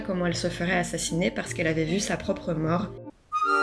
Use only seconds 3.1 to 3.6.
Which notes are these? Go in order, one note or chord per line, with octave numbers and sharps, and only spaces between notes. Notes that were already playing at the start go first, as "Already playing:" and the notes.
D#6
D4 G4 A#4 F6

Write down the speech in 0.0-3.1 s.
comment elle se ferait assassiner parce qu'elle avait vu sa propre mort,